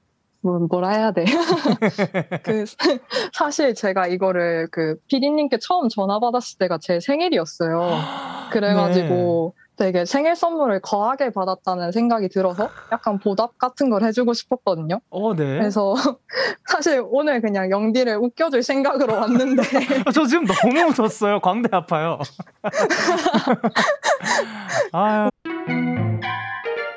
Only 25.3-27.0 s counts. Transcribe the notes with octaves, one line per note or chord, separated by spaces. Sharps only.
E4 F#4
E3 B3 F#5 C7
A2 F3
F#5 G5 B5 C6 G#6 A6
G#4 A#4 D#5
A#4 D5 F5 F6